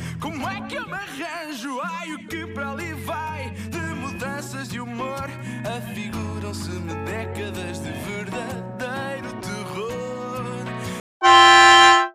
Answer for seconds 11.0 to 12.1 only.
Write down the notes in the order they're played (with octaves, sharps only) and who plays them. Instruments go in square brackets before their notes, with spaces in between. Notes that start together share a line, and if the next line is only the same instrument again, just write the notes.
[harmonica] F4 E5 G5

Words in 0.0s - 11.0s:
Como é que eu me arranjo? Ai, o que para ali vai? De mudanças de humor Afiguram-se-me décadas de verdadeiro